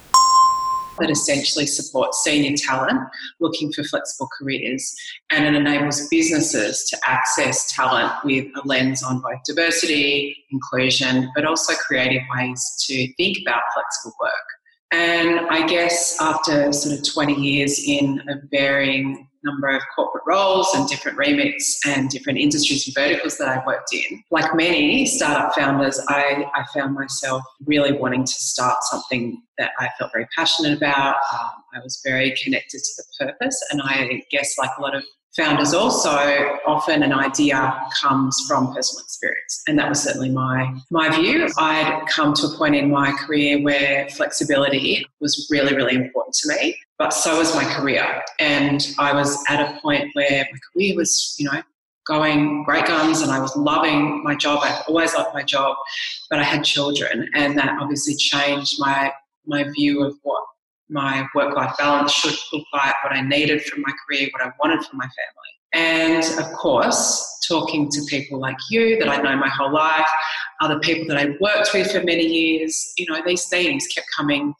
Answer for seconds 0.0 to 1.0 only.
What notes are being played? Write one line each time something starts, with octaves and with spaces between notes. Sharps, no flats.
C6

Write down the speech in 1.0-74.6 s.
that essentially supports senior talent looking for flexible careers and it enables businesses to access talent with a lens on both diversity, inclusion, but also creative ways to think about flexible work. And I guess after sort of 20 years in a varying number of corporate roles and different remits and different industries and verticals that I've worked in. Like many startup founders, I, I found myself really wanting to start something that I felt very passionate about. Um, I was very connected to the purpose, and I guess, like a lot of founders also often an idea comes from personal experience and that was certainly my my view i'd come to a point in my career where flexibility was really really important to me but so was my career. And i was at a point where my career was you know going great guns and i was loving my job. I've always loved my job but i had children. And that obviously changed my my view of what my work life balance should look like, what I needed from my career, what I wanted from my family. And of course, talking to people like you that I know my whole life, other people that I worked with for many years, you know, these themes kept coming